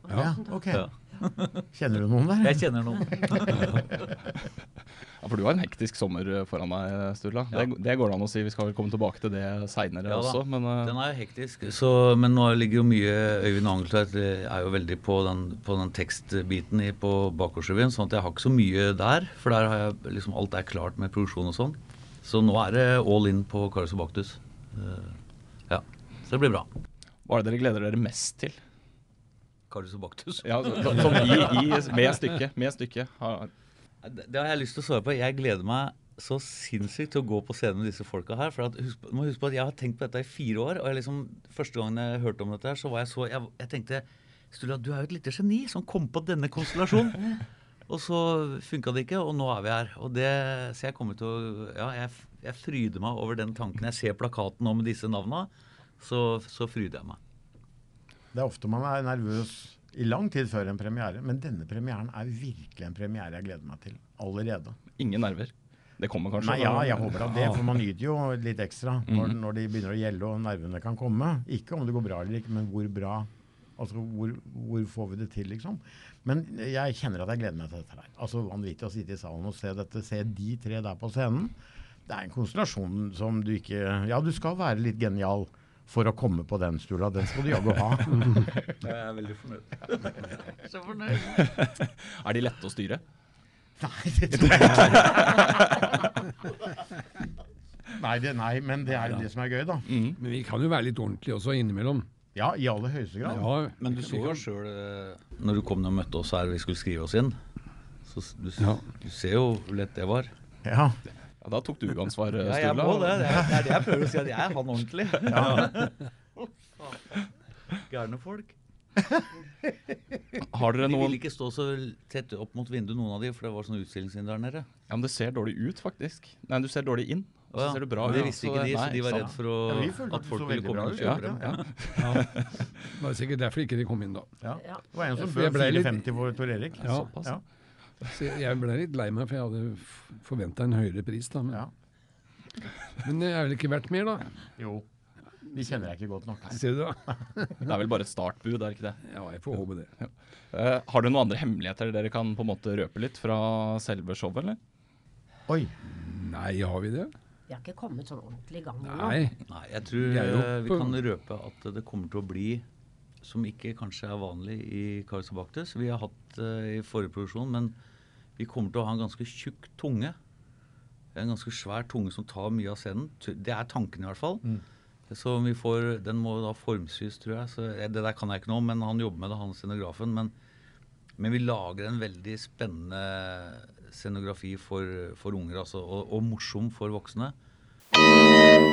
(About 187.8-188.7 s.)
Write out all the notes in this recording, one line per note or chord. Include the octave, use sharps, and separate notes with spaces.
D#2 A3 D#5 B5